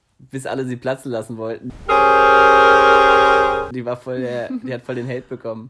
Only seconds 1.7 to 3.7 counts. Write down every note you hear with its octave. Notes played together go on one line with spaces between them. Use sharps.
C#4 G4 G#4 A#4 C5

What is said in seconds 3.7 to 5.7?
Die war voll der, die hat voll den Hate bekommen.